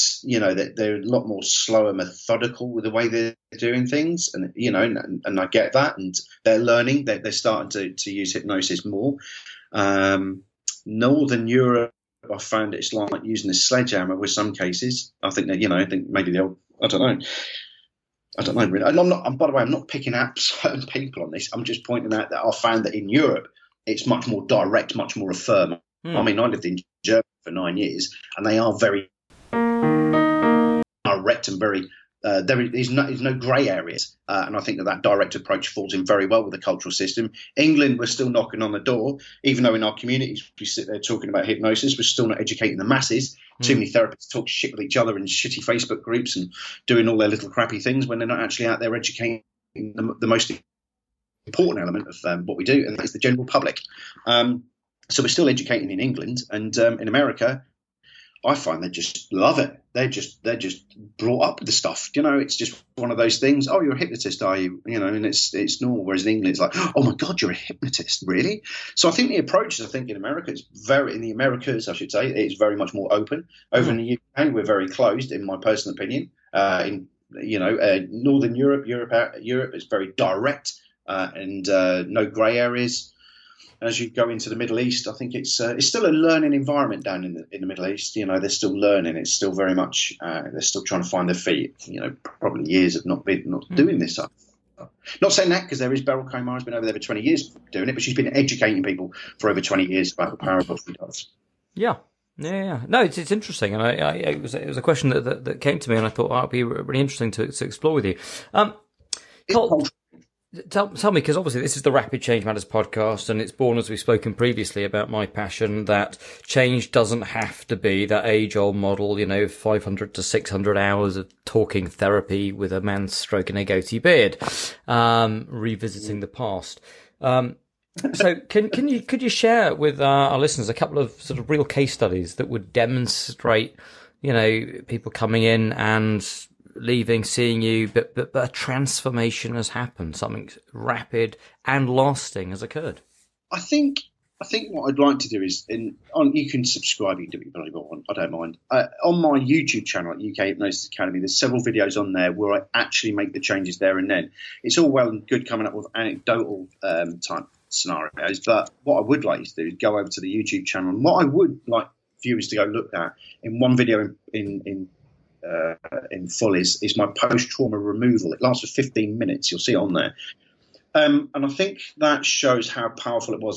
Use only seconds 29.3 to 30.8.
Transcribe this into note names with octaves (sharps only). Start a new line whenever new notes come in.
A#3
D#3
D#4
A#3